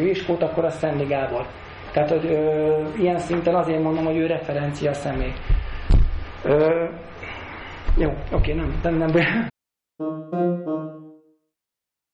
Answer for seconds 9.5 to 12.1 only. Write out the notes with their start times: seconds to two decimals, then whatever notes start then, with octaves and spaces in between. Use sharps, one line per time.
10.00 D#3
10.32 F3
10.66 D#3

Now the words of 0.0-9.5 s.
ő is skót, akkor az Szendi Gábor. Tehát, hogy ö, ilyen szinten azért mondom, hogy ő referencia személy. Ö, jó, oké, nem, nem, nem.